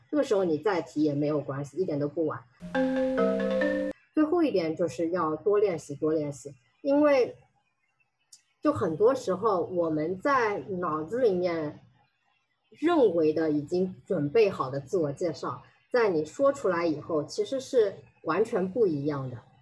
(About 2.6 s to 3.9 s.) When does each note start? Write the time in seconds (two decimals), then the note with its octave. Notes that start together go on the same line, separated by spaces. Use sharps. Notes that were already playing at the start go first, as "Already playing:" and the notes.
Already playing: F3
2.75 C4 C5
2.96 C5
3.18 G3 A#4
3.40 C5
3.51 C5
3.61 D4 D5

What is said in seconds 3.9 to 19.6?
最后一点就是要多练习，多练习，因为就很多时候我们在脑子里面认为的已经准备好的自我介绍。在你说出来以后，其实是完全不一样的。